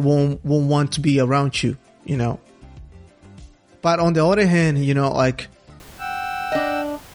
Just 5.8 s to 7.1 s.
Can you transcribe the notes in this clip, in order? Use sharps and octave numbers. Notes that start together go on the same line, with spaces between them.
F#5 G5 E6
D4 D#5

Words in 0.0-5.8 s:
won't, won't want to be around you, you know? But on the other hand, you know, like